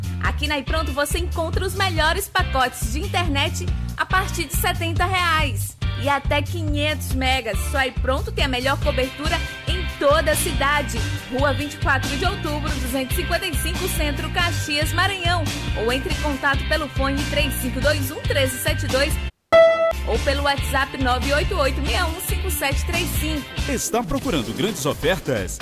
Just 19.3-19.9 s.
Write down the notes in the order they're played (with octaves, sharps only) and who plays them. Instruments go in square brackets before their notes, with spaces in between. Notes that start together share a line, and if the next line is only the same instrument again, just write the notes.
[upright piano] E5